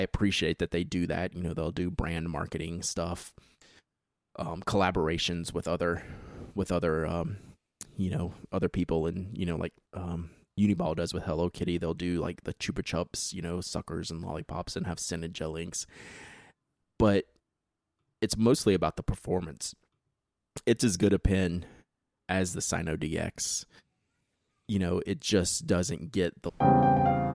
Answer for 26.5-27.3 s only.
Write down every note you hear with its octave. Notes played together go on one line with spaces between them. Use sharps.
E2 C#3 G3 C4 G5
G5
G5
F5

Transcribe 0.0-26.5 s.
appreciate that they do that. You know, they'll do brand marketing stuff, um, collaborations with other, with other, um, you know, other people and, you know, like, um, Uniball does with Hello Kitty. They'll do like the Chupa Chups, you know, suckers and lollipops and have scented gel inks. But it's mostly about the performance. It's as good a pen as the Signo DX. You know, it just doesn't get the